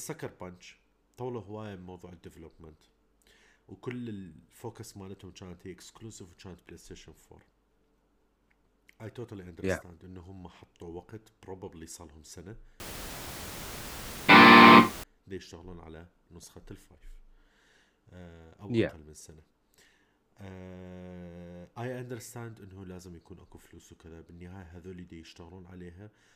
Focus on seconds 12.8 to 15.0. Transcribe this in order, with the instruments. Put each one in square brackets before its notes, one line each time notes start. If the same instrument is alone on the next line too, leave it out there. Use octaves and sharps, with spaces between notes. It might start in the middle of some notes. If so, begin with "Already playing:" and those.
[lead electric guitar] G2 A#2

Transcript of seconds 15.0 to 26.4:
دي يشتغلون على نسخة ال five. آه، أو أقل من سنة. I understand إنه لازم يكون أكو فلوس وكذا بالنهاية هذول دي يشتغلون عليها